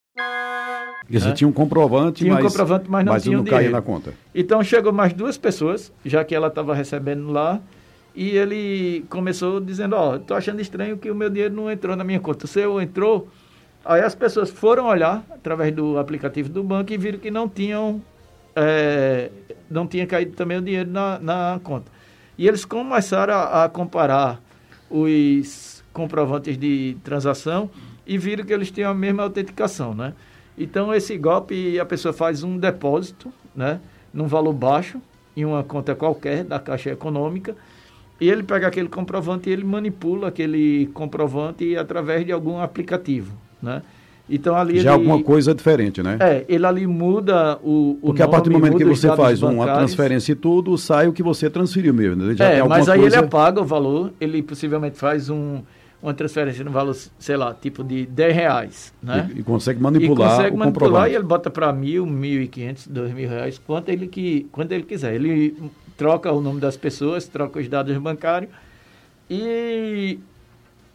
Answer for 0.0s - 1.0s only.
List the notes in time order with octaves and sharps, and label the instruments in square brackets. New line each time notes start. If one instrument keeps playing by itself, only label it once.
[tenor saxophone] B3 [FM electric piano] C6 G#6 C7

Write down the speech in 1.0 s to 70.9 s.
Você né? tinha um comprovante, tinha mas, um comprovante, mas não mas tinha não dinheiro. na conta. Então chegou mais duas pessoas, já que ela estava recebendo lá, e ele começou dizendo, ó, oh, tô achando estranho que o meu dinheiro não entrou na minha conta. O seu entrou? Aí as pessoas foram olhar através do aplicativo do banco e viram que não tinham é, não tinha caído também o dinheiro na, na conta. E eles começaram a, a comparar os comprovantes de transação e viram que eles tinham a mesma autenticação, né? Então esse golpe a pessoa faz um depósito, né, num valor baixo em uma conta qualquer da Caixa Econômica e ele pega aquele comprovante e ele manipula aquele comprovante através de algum aplicativo, né? Então ali Já ele, alguma coisa diferente, né? É, ele ali muda o, o Porque a nome, partir do momento que você faz uma bancários. transferência e tudo, sai o que você transferiu mesmo. né? Já É, alguma mas aí coisa... ele apaga o valor, ele possivelmente faz um, uma transferência no valor, sei lá, tipo de 10 reais, né? E, e consegue manipular e consegue o manipular comprovante. e ele bota para mil, mil e quinhentos, dois mil reais, quanto ele, que, quanto ele quiser. Ele troca o nome das pessoas, troca os dados bancários e